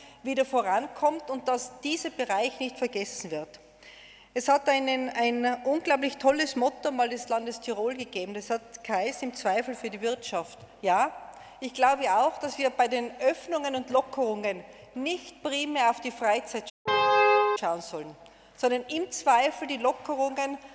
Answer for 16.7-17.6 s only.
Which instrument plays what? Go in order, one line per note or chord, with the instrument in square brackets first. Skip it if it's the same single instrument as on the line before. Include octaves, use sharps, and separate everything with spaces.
[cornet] G#4 [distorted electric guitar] C5